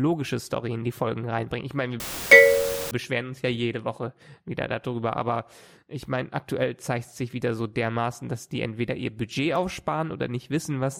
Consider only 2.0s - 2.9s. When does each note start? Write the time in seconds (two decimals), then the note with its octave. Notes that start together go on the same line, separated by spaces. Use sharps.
2.31 A#4 C#5 B6 C#7